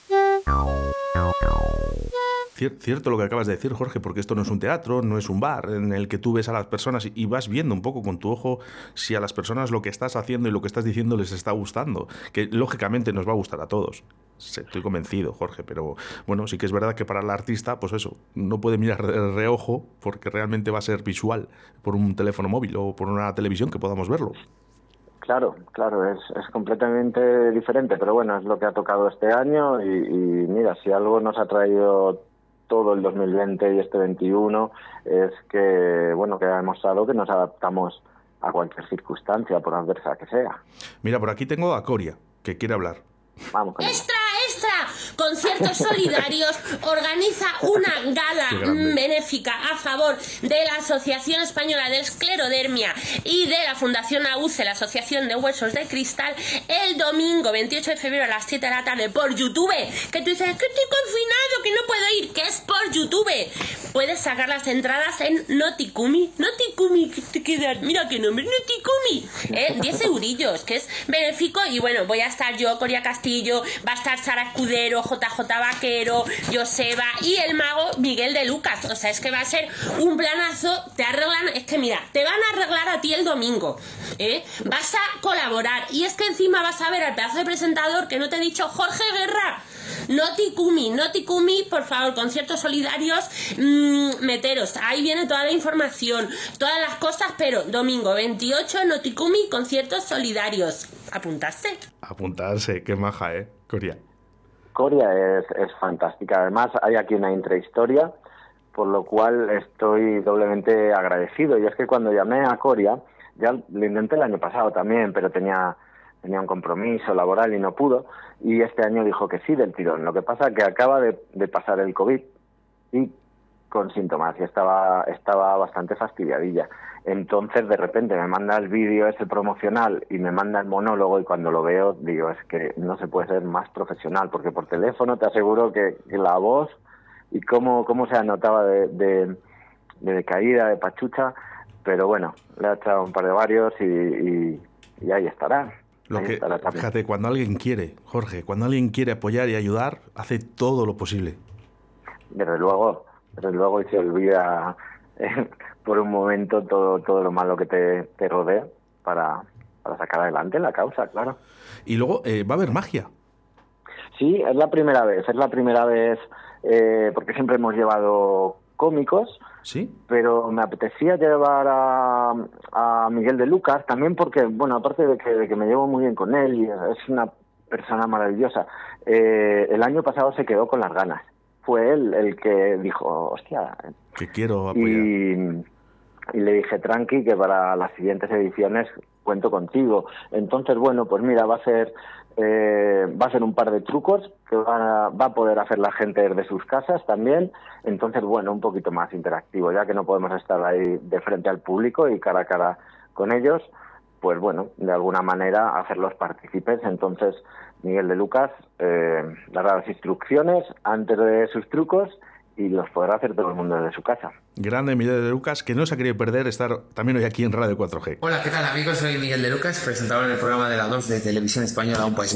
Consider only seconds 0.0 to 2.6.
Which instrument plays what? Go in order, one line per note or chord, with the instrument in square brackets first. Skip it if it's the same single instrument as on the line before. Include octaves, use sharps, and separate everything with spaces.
[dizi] G4
[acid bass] C#2 [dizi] D6
[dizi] C#5
[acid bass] F2
D#1
[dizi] B4